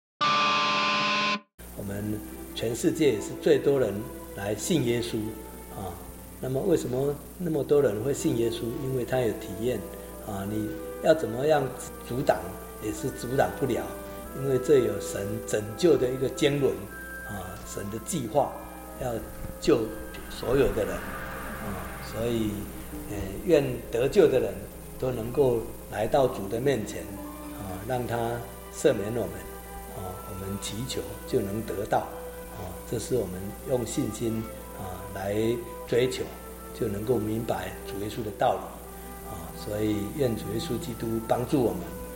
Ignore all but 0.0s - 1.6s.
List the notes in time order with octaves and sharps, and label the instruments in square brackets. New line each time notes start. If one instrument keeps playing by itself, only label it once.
[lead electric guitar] G#3 D4